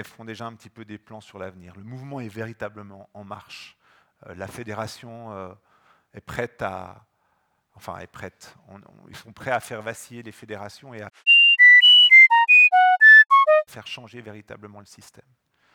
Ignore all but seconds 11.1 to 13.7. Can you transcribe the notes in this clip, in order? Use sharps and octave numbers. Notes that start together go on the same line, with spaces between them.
F7
B6
F#7
C7
A#5
D#7
F#5
A6
C#6
D#5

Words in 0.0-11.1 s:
font déjà un petit peu des plans sur l'avenir. Le mouvement est véritablement en marche. La fédération est prête à... Enfin, est ils sont prêts à faire vaciller les fédérations et à